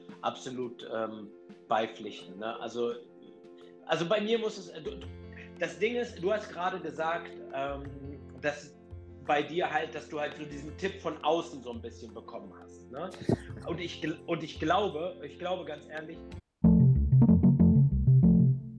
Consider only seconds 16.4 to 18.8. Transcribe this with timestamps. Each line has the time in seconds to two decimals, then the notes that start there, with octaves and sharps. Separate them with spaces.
16.64 C#2 F3 A3
16.79 C3
16.95 C#2
17.12 C3
17.22 A#3
17.28 F2 F3 A3
17.43 C#3 F#3 A#3
17.59 F2 F3 A3
17.75 C#3
17.92 C2
18.07 C3
18.23 C2 F3 A3
18.39 C3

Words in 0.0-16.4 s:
absolut ähm, beipflichten. Ne? Also, also bei mir muss es. Du, das Ding ist, du hast gerade gesagt, ähm, dass bei dir halt, dass du halt so diesen Tipp von außen so ein bisschen bekommen hast. Ne? Und, ich, und ich glaube, ich glaube ganz ehrlich,